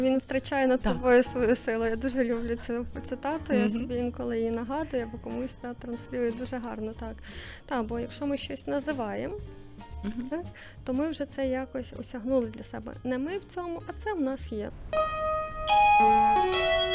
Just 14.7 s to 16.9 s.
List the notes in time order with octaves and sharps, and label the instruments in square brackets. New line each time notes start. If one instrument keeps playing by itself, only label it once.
[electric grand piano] D#5 D#6
[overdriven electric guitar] G#5
[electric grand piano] A3
F#4
[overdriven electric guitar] E5